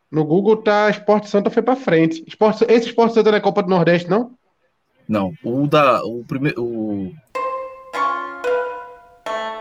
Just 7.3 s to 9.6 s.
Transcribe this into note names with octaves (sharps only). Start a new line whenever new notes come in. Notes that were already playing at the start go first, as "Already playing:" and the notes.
C5
C#4 F4 G#5 C#6
B4 F5
A3